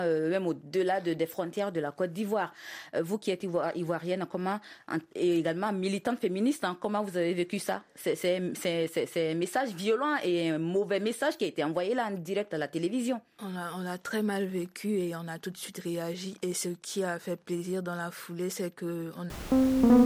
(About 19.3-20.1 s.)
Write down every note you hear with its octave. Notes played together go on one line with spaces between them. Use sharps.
C4
A#3
B3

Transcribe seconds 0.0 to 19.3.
euh, même au-delà de, des frontières de la Côte d'Ivoire. Euh, vous qui êtes ivo- ivoirienne, comment, en- et également militante féministe, hein, comment vous avez vécu ça? C'est c'est- c'est- c'est- c'est un message violent et un mauvais message qui a été envoyé là en direct à la télévision. On a, on a très mal vécu et on a tout de suite réagi. Et ce qui a fait plaisir dans la foulée, c'est que on